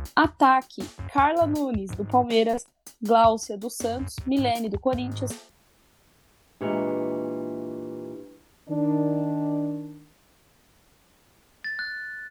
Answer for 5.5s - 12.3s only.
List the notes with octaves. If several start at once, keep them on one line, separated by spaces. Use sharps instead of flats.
A#2 E3 G#3 D4 G4 B4
D#3 D4
A6
F#6